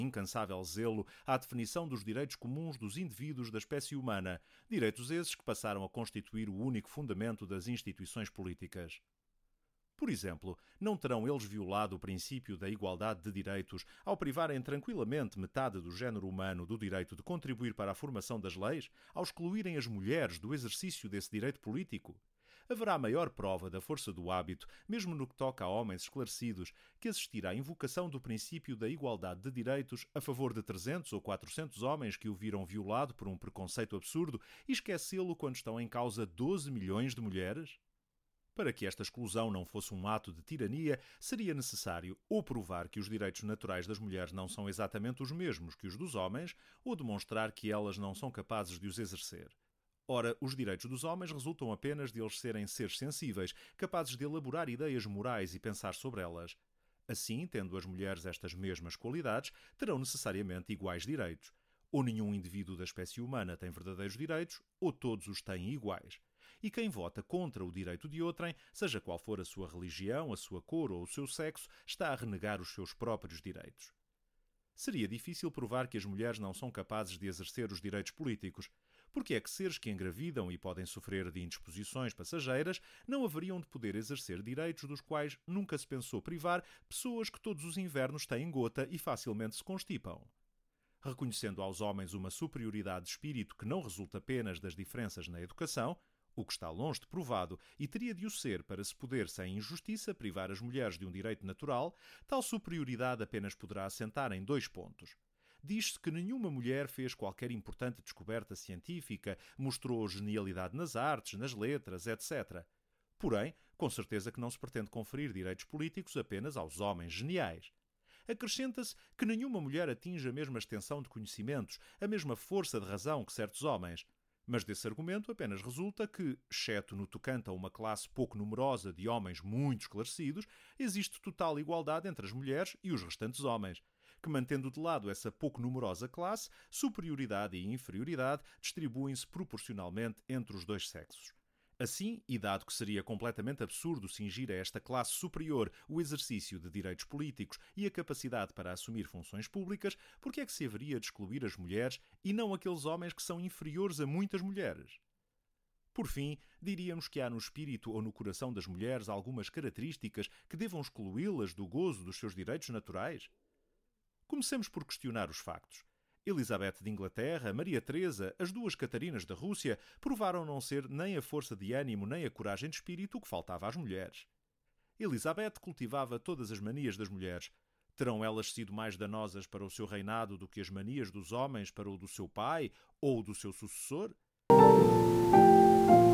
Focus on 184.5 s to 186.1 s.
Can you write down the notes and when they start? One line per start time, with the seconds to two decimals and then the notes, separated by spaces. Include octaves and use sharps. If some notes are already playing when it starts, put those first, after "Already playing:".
Already playing: C3 D#3 G3 G4 A#4 G5 A#5
184.59 A4 A5
184.77 A#2 F3
185.33 A2 F3 G4 G5
185.88 A#2 F3 F4 F5